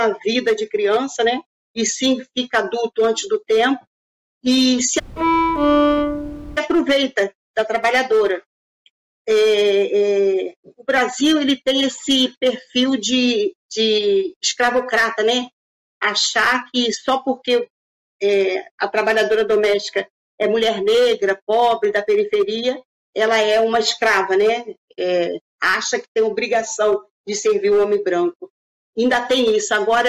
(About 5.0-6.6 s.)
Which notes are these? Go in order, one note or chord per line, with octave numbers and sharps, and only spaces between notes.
E4
D4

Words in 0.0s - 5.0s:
a vida de criança, né? E sim fica adulto antes do tempo e se